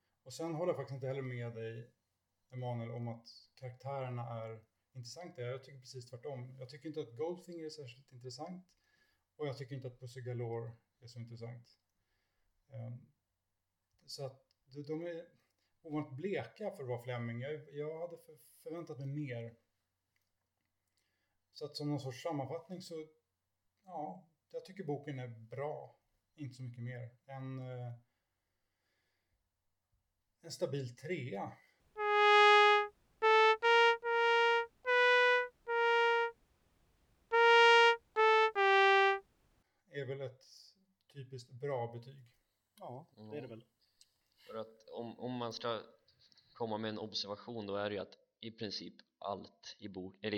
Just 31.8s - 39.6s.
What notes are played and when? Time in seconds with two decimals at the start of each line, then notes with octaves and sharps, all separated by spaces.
31.98 G#4
33.23 A4
33.64 A#4
34.04 A#4
34.87 B4
35.69 A#4
37.34 A#4
38.17 A4
38.57 G4